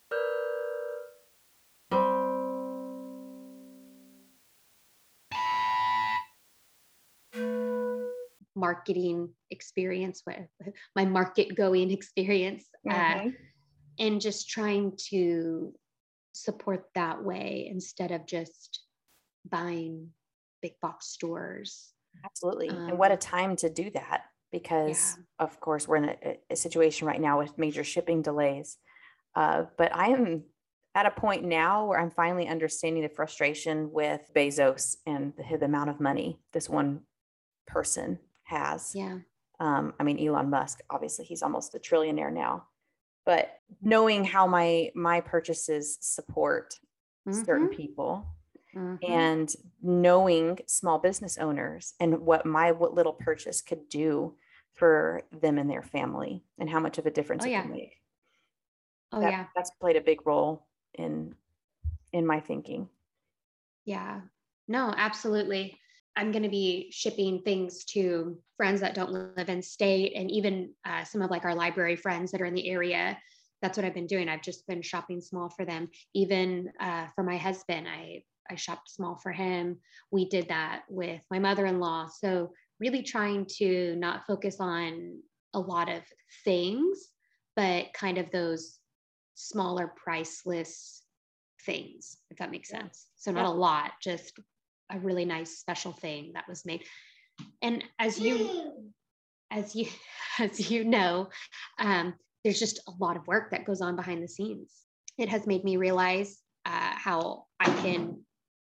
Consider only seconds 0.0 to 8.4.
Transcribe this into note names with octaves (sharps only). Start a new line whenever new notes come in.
A#4 B4 D5 F6 G6
G3 C4
A5 B5
A3 B4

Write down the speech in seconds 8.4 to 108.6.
marketing experience, with my market going experience, uh, Mhm. And just trying to support that way instead of just buying big box stores. Absolutely. and what a Um, time to do that because, Yeah. of course, we're in a, a situation right now with major shipping delays. Uh, but I am at a point now where I'm finally understanding the frustration with Bezos and the, the amount of money this one person has. Yeah. Um, I mean, Elon Musk, obviously, he's almost a trillionaire now. But knowing how my my purchases support certain Mhm. people Mhm. and knowing small business owners and what my what little purchase could do for them and their family and how much of a difference Oh, it yeah. can make. oh That- yeah. That's played a big role in in my thinking. Yeah. No, absolutely. I'm going to be shipping things to friends that don't live in state and even uh, some of like our library friends that are in the area. That's what I've been doing. I've just been shopping small for them. Even uh, for my husband, I I shopped small for him. We did that with my mother-in-law. So really trying to not focus on a lot of things, but kind of those smaller priceless things, if that makes Yeah. sense. So not Yeah. a lot, just a really nice special thing that was made. And as you as you as you know, um, there's just a lot of work that goes on behind the scenes. It has made me realize uh, how I can